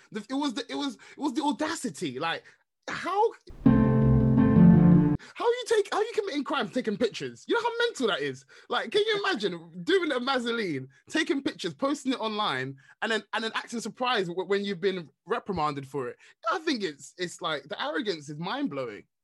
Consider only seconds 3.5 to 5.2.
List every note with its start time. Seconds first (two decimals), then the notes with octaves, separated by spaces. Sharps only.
3.66 C2 A3 C4
3.84 C3
4.02 C2
4.20 C3
4.37 G1 A3 C4
4.55 F2 D3 F3 A3
4.73 G1 D3 F3
4.92 D#3
4.94 D3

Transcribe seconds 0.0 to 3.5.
It was the it was it was the audacity. Like how